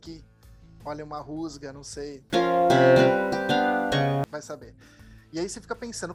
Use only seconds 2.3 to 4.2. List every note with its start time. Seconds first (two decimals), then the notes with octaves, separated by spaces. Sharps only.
2.33 F3 C#4 F4 A#4
2.70 C3 C#4 B5
2.96 G3 C4 B4 A#5
3.32 G4
3.49 B3 D4 F5
3.92 C#3 D#5 C#6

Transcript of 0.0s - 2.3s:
que olha uma rusga, não sei,